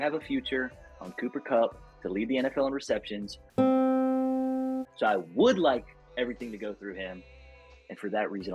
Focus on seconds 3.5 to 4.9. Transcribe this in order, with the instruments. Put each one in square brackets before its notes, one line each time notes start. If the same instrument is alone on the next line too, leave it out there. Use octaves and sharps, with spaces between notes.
[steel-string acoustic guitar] C4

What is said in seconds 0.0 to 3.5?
have a future on Cooper Kupp to lead the NFL in receptions.